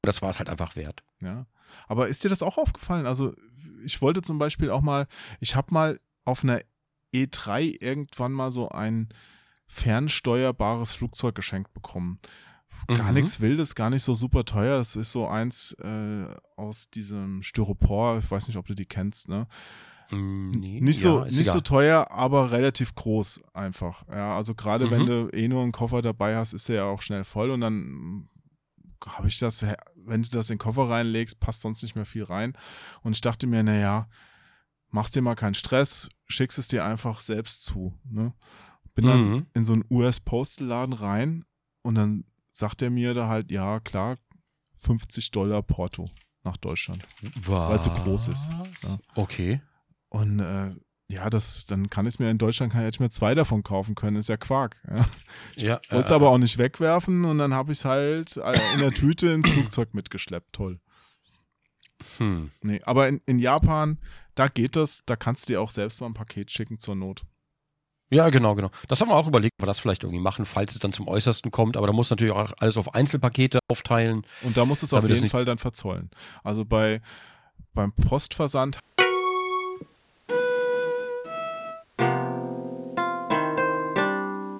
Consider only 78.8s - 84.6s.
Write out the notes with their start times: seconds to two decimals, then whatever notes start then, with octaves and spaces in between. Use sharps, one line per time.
78.99 F#4 A#4 B4 F#5 C#6
80.30 B4
81.27 E5
81.99 C3 F3 A#3 B3
82.97 F4
83.30 D#3 C4 E4
83.57 C5
83.96 G3 D4